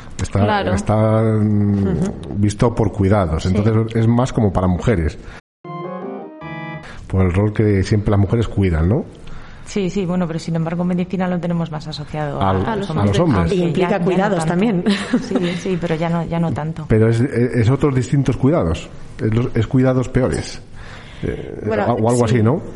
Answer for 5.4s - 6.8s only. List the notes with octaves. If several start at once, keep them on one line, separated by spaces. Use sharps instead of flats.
D#3 F3 F4 C6
F#3 F#4 G#4 C5 C#5
G3 G#3 A#3 C4 F#4 G4
D#4
D2 E3 D#4 G#5 B5 D6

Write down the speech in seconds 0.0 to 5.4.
Está, Claro. está mm, visto por cuidados. Entonces es más como para mujeres,